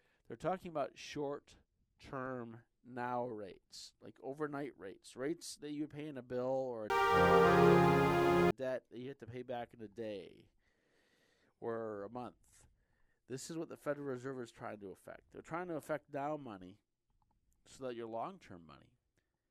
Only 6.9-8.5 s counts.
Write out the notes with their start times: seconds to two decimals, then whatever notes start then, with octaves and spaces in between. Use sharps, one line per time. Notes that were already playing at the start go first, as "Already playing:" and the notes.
Already playing: G4 A#4
7.11 F2 C#3 F3
7.43 F2 C#3 F3 F4 G#4